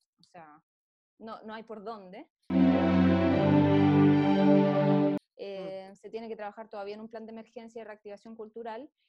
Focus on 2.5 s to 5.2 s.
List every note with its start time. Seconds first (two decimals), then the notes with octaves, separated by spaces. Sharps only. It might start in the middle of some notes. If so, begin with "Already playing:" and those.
Already playing: F#2 F#3 C4 E4
2.81 F#5
3.23 G2 D3 G3 D4 G5
3.65 G5
4.07 D3 G3 D4 G5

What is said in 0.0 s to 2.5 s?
o sea, no, no hay por dónde.